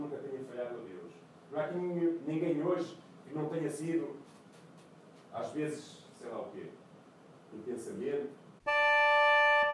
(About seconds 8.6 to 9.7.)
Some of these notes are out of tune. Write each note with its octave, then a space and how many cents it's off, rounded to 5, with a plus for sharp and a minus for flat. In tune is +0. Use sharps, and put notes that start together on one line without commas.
D5 +0 A5 +0